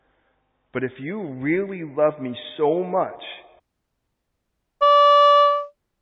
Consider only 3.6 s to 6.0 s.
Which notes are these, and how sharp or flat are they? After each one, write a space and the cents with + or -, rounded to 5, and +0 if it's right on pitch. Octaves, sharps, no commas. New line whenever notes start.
D5 -25